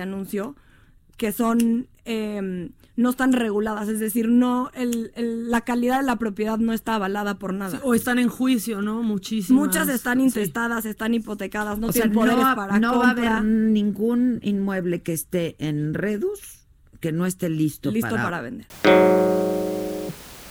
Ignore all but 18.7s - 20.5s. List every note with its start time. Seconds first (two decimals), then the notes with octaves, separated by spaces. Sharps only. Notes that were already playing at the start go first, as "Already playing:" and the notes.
18.85 G#2 F#3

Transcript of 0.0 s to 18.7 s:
anuncio que son eh, no están reguladas, es decir, no el- el- la calidad de la propiedad no está avalada por nada. O están en juicio, ¿no? Muchísimas. Muchas están intestadas, están hipotecadas, no o sea, tienen no, poderes va- para no va a haber ningún inmueble que esté en Redus que no esté listo, Listo para, para vender,